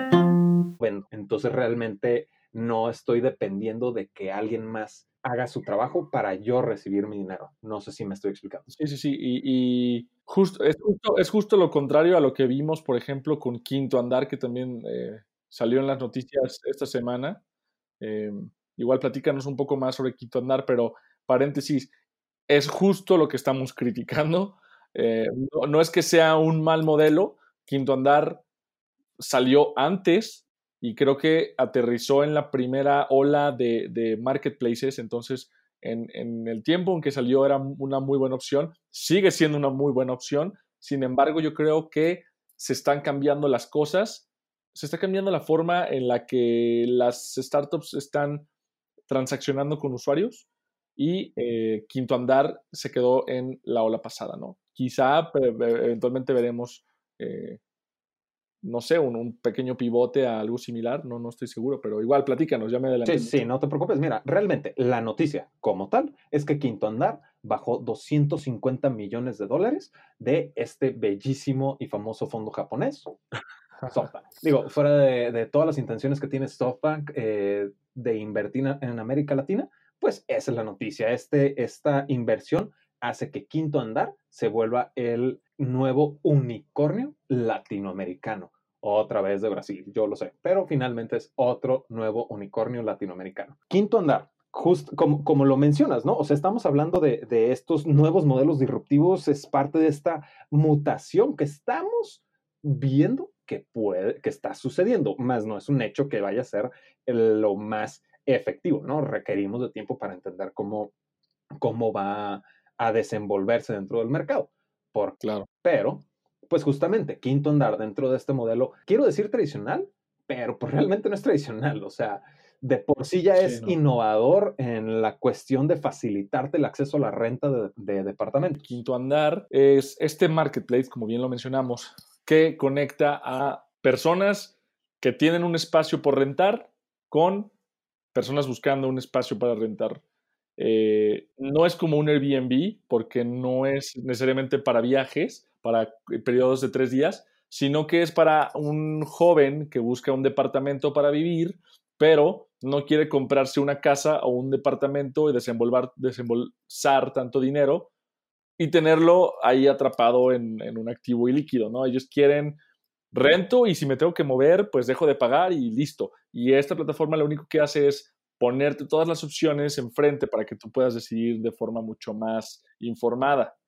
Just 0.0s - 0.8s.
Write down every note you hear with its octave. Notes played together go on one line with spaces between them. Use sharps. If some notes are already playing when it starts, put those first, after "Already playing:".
Already playing: C4
F3 F4